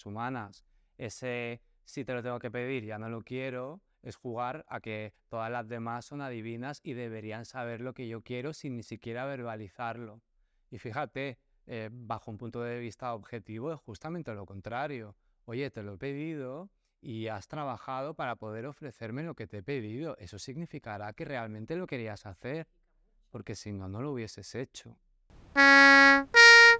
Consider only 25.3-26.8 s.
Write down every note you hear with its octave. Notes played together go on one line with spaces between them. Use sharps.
C#4
A#4